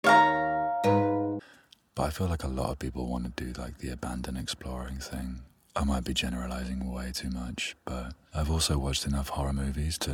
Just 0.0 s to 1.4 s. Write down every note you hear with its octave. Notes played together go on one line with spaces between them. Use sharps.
D#2 C#5 F5 A#5
G#2 B4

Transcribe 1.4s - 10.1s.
but I feel like a lot of people want to do like the abandoned exploring thing. I might be generalizing way too much, but I've also watched enough horror movies to